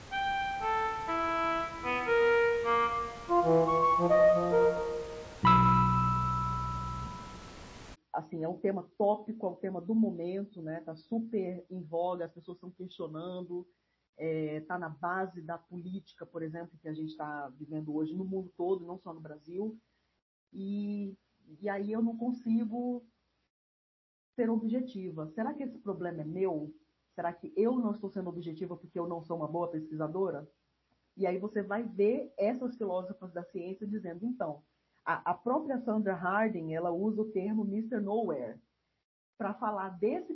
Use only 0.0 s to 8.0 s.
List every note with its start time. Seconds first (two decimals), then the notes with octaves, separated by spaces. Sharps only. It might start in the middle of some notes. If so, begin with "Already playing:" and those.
0.12 G5
0.62 A4
1.08 E4
1.85 B3
2.07 A#4
2.65 A#3
3.30 F4
3.44 E3
3.68 C#6
3.82 C#6
3.98 F3
4.10 D#5
4.34 F3
4.52 A#4
5.43 B1 B5 E6